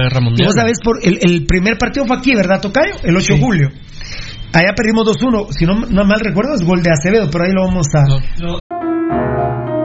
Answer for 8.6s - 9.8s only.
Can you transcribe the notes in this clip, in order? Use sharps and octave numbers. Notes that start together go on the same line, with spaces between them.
F4
E4
C#2 B2 G#3 F4
F4
D#4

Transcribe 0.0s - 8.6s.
guerra Y mundial. vos sabés, por el, el primer partido fue aquí, ¿verdad, Tocayo? El 8 de julio. Allá perdimos 2-1. Si no, no mal recuerdo, es gol de Acevedo, pero ahí lo vamos a. No,